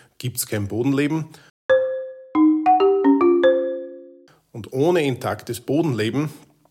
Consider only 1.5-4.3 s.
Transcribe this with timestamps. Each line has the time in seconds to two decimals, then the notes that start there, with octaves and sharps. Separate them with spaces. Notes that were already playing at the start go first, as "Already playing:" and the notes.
1.70 C5
2.35 D#4
2.66 F#5
2.80 G4
3.04 C#4
3.21 F4
3.43 C5